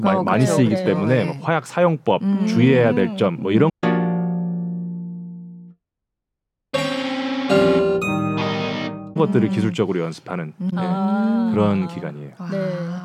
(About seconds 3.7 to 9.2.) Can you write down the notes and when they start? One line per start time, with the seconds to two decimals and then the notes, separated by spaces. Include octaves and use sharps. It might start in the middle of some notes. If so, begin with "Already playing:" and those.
3.83 F3 A#3 D4 F#4 G4 C#5
6.74 C4 C#4 C#5 G5
7.50 A#1 E2 G3 F4
8.02 A1 D#3 G3 D#6
8.38 B2 D#4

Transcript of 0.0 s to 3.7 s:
어, 많이 그래요? 쓰이기 그래요. 때문에 뭐 화약 사용법, 음. 주의해야 될점뭐 이런